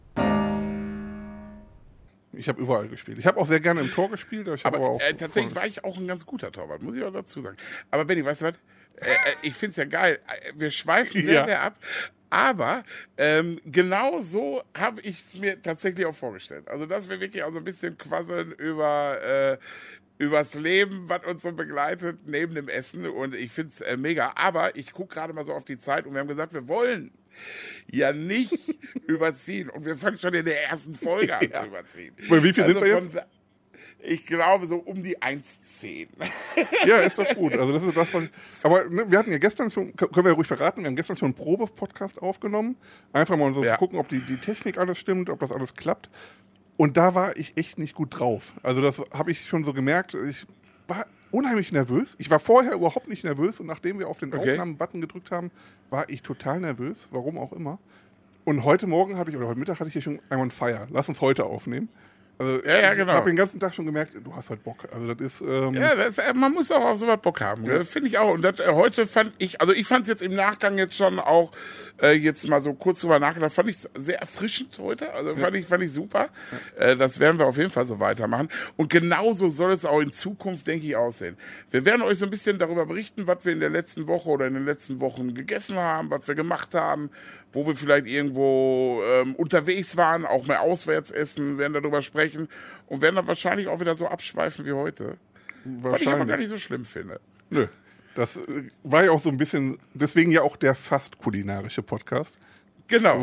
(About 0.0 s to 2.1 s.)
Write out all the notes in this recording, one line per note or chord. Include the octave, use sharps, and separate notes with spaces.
D#2 G#2 D5 F5 A#5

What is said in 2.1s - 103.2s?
ich habe überall gespielt. Ich habe auch sehr gerne im Tor gespielt. Ich habe Aber, aber, auch äh, tatsächlich voll- war ich auch ein ganz guter Torwart, muss ich auch dazu sagen. Aber Benny, weißt du was? Äh, äh, ich finde es ja geil. Äh, Wir schweifen sehr, Ja. sehr ab. Aber ähm, genau so habe ich es mir tatsächlich auch vorgestellt. Also, dass wir wirklich auch so ein bisschen quasseln über, äh, übers Leben, was uns so begleitet, neben dem Essen. Und ich finde es äh, mega. Aber ich gucke gerade mal so auf die Zeit und wir haben gesagt, wir wollen ja nicht überziehen. Und wir fangen schon in der ersten Folge an zu überziehen. Also Bei wie viel sind wir jetzt? Ich glaube so um die 1,10. Ja, ist doch gut. Also das ist das, was ich. Aber ne, wir hatten ja gestern schon, können wir ja ruhig verraten, wir haben gestern schon einen Probe-Podcast aufgenommen. Einfach mal so Ja. gucken, ob die, die Technik alles stimmt, ob das alles klappt. Und da war ich echt nicht gut drauf. Also das habe ich schon so gemerkt. Ich war unheimlich nervös. Ich war vorher überhaupt nicht nervös und nachdem wir auf den Okay. Aufnahmen-Button gedrückt haben, war ich total nervös. Warum auch immer. Und heute Morgen hatte ich, oder heute Mittag hatte ich hier schon einmal ein Feier. Lass uns heute aufnehmen. Also, Ja, ja, genau. Ich habe den ganzen Tag schon gemerkt, du hast halt Bock. Also das ist. Ähm, Ja, das, äh, man muss auch auf sowas Bock haben. gell? Finde ich auch. Und das, äh, heute fand ich, also ich fand es jetzt im Nachgang jetzt schon auch, äh, jetzt mal so kurz drüber nachgedacht, fand ich sehr erfrischend heute. Also fand ich, fand ich super. Äh, das werden wir auf jeden Fall so weitermachen. Und genauso soll es auch in Zukunft, denke ich, aussehen. Wir werden euch so ein bisschen darüber berichten, was wir in der letzten Woche oder in den letzten Wochen gegessen haben, was wir gemacht haben, wo wir vielleicht irgendwo ähm, unterwegs waren, auch mal auswärts essen, werden darüber sprechen und werden dann wahrscheinlich auch wieder so abschweifen wie heute. Was ich aber gar nicht so schlimm finde. Nö. Das äh, war ja auch so ein bisschen, deswegen ja auch der fast kulinarische Podcast. Genau.